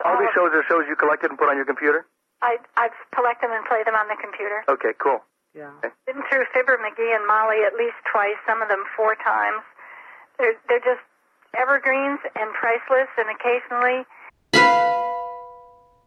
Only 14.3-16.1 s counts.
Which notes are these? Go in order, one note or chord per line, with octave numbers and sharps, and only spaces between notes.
B4 F5 B5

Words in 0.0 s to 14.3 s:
All all these of- shows are shows you collected and put on your computer? I I collect them and play them on the computer. Okay, cool. Yeah. Been through Fibber McGee and Molly at least twice, some of them four times. They're they're just evergreens and priceless, and occasionally